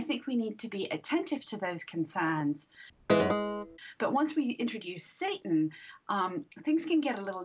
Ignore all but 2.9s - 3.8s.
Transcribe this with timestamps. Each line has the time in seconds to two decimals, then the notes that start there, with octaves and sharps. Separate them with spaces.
3.10 E3 G#3
3.20 F#2
3.30 G#3